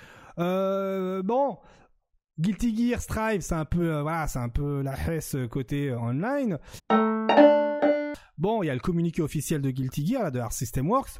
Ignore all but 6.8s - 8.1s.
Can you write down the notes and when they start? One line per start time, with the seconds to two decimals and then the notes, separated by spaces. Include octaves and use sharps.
6.90 A3 A#5
7.29 A#5
7.37 D4 A5
7.82 D4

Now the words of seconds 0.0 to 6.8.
Euh, bon, Guilty Gear Strive, c'est un peu euh, voilà, c'est un peu la hesse côté euh, online.